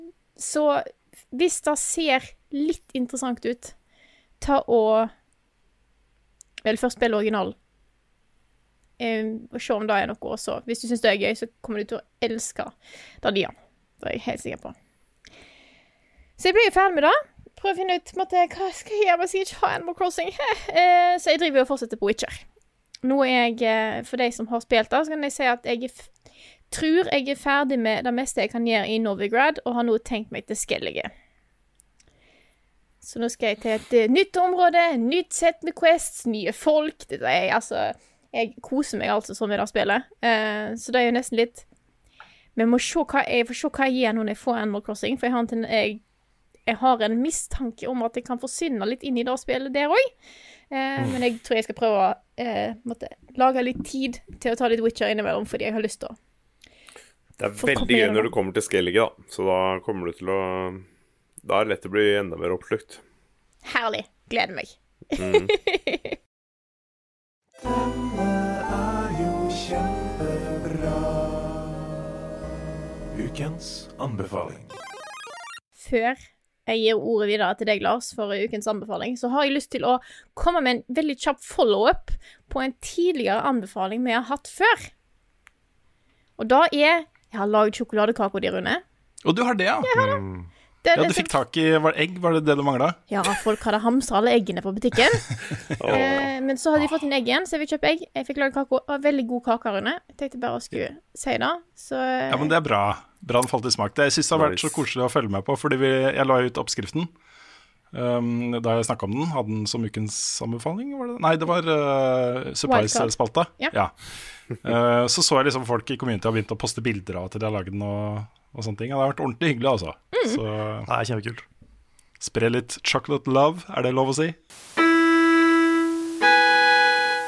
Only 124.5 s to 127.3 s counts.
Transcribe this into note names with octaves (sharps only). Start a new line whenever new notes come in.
E4
B4 G#5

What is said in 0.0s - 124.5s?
så hvis det ser litt interessant ut, ta og Vel, først spille originalen. Um, og se om det er noe også. Hvis du syns det er gøy, så kommer du til å elske det de gjør. Det er jeg helt sikker på. Så jeg blir ferdig med det. Prøv å finne ut hva jeg skal gjøre hvis jeg ikke har Animal Crossing. Eh, så jeg driver og fortsetter på Witcher. Nå er jeg, eh, for de som har spilt det, så kan jeg si at jeg tror jeg er ferdig med det meste jeg kan gjøre i Novigrad, og har nå tenkt meg til Skellige. Så nå skal jeg til et eh, nytt område, nytt sett med quests, nye folk. Det er altså Jeg koser meg altså sånn med det spillet. Så det er jo nesten litt jeg må se hva jeg får se hva jeg gjør når jeg får Animal Crossing, for jeg har, en, jeg, jeg har en mistanke om at jeg kan forsvinne litt inn i det spillet der òg. Eh, Men jeg tror jeg skal prøve å eh, måtte, lage litt tid til å ta litt Witcher innimellom, fordi jeg har lyst til å Det er veldig gøy når du kommer til Skellige, da. Så da kommer du til å Da er det lett å bli enda mer oppslukt. Herlig. Gleder meg. Dette er jo kjempebra. Ukens anbefaling. Før jeg gir ordet videre til deg, Lars, for ukens anbefaling, så har jeg lyst til å komme med en veldig kjapp follow-up på en tidligere anbefaling vi har hatt før. Og da er Jeg har lagd sjokoladekake, de Rune. Og du har det, ja? Det Det, Ja, Du fikk tak i var det egg, var det det du mangla? Ja, folk hadde hamstra alle eggene på butikken. eh, men så hadde de fått inn egg igjen, så jeg vil kjøpe egg. Jeg fikk lagd kake. Veldig god kake, Rune. Jeg tenkte bare å skulle si det. Så Ja, men det er bra. Bra den falt i smak. Det, jeg syns det har vært så koselig å følge med på, fordi vi, jeg la ut oppskriften. um, da jeg snakka om den. Hadde den som ukens anbefaling, var det Nei, det var uh, Surprise-spalta. Ja. Uh, så så jeg liksom folk i community har begynt å poste bilder av at de har lagd den og, og sånne ting. Det har vært ordentlig hyggelig, altså. Så Det er kjempekult. spre litt chocolate love, er det lov å si?